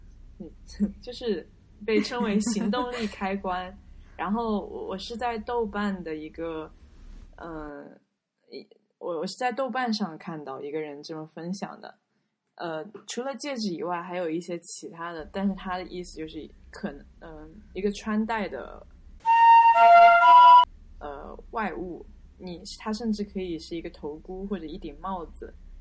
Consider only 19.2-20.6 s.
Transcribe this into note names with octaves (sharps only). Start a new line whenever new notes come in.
A#5
F5
B5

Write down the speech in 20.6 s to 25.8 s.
呃外物，你它甚至可以是一个头箍或者一顶帽子。